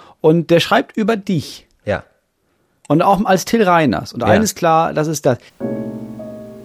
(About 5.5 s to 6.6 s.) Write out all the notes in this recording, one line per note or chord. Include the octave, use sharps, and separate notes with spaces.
C2 A#2 A3 D#4 C#5
D#5